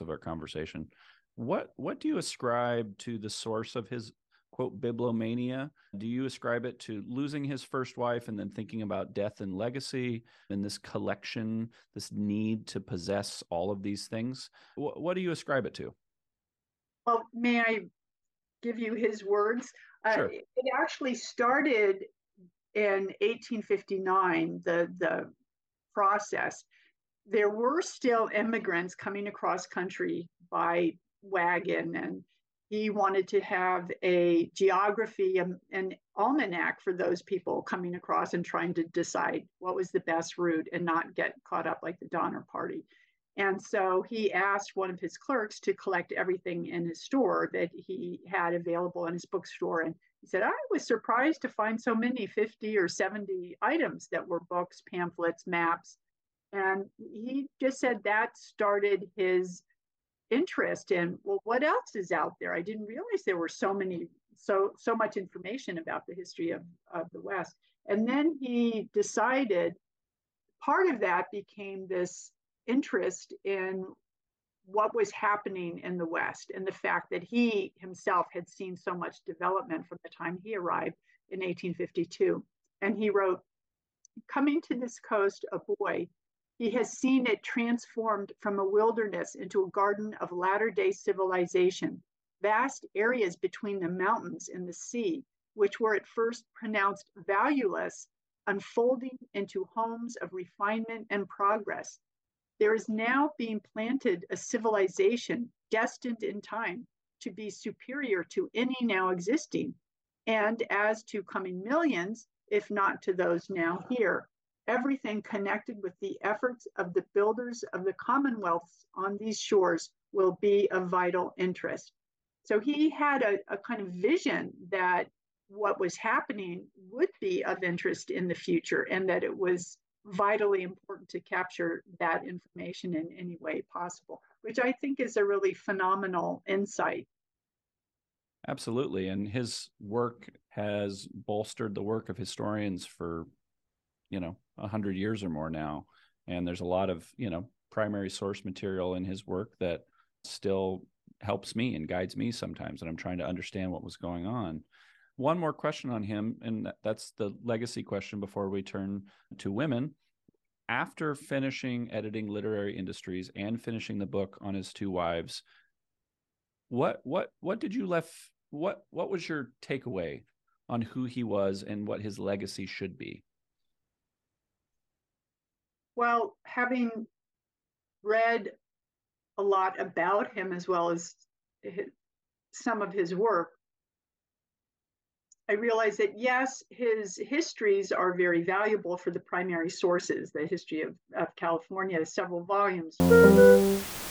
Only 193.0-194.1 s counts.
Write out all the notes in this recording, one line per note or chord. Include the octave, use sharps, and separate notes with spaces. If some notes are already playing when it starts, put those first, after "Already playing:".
Already playing: F2
A#4
G3
B4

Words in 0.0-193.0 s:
of our conversation. What what do you ascribe to the source of his quote bibliomania? Do you ascribe it to losing his first wife and then thinking about death and legacy and this collection, this need to possess all of these things? What, what do you ascribe it to? Well, may I give you his words? Uh, sure. Uh, it actually started in 1859, the, the process, there were still immigrants coming across country by wagon and he wanted to have a geography an, an almanac for those people coming across and trying to decide what was the best route and not get caught up like the donner party And so he asked one of his clerks to collect everything in his store that he had available in his bookstore. And he said, I was surprised to find so many 50 or 70 items that were books, pamphlets, maps. And he just said that started his interest in, well, what else is out there? I didn't realize there were so many, so so much information about the history of, of the West. And then he decided part of that became this interest in what was happening in the West and the fact that he himself had seen so much development from the time he arrived in 1852. And he wrote, Coming to this coast a boy, he has seen it transformed from a wilderness into a garden of latter day civilization, vast areas between the mountains and the sea, which were at first pronounced valueless, unfolding into homes of refinement and progress there is now being planted a civilization destined in time to be superior to any now existing, and as to coming millions, if not to those now here. Everything connected with the efforts of the builders of the commonwealths on these shores will be of vital interest. So he had a, a kind of vision that what was happening would be of interest in the future and that it was vitally important to capture that information in any way possible, which I think is a really phenomenal insight. Absolutely. And his work has bolstered the work of historians for, you know, a hundred years or more now. And there's a lot of, you know, primary source material in his work that still helps me and guides me sometimes. And I'm trying to understand what was going on. One more question on him, and that's the legacy question before we turn to women. After finishing editing literary industries and finishing the book on his two wives, what what what did you left what what was your takeaway on who he was and what his legacy should be? Well, having read a lot about him as well as his, some of his work, I realized that yes, his histories are very valuable for the primary sources, the history of, of California, several volumes,